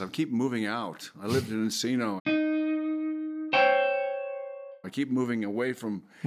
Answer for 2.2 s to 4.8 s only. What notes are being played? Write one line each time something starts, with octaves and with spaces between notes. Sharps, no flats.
D#4
C5 C#5 G5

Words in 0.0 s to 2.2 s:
I keep moving out. I lived in Encino.